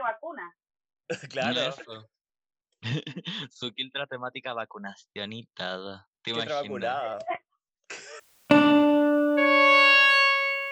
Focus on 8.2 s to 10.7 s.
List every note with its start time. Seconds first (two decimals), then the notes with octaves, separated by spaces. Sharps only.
8.51 D4
9.38 C#5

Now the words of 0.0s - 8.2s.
vacuna. Claro, Eso. Su quiltra temática vacunacionita. ¿Te imaginas? vacunada,